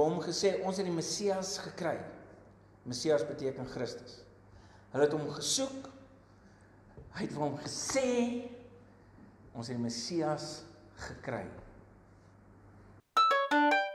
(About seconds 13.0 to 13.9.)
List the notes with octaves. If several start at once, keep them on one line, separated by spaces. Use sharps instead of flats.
E6
C#5
D4
G5